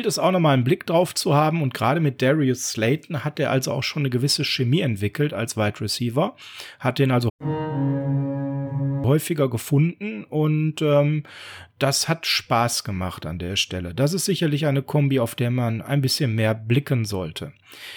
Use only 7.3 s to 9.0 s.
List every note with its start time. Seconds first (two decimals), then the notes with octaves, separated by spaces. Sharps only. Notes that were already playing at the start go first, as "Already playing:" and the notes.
7.42 D#3
7.73 C#3
8.06 C#3
8.69 C#3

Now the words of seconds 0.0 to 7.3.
es auch nochmal einen Blick drauf zu haben und gerade mit Darius Slayton hat er also auch schon eine gewisse Chemie entwickelt als Wide Receiver, hat den also